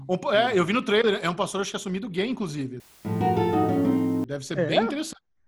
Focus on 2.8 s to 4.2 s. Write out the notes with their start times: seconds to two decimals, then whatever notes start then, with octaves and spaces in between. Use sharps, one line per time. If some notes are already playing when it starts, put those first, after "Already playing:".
3.05 A2 F3
3.21 F#4 A#4
3.36 F4 A4
3.53 D#4 F#4
3.69 C#4 F4
3.85 C4 D#4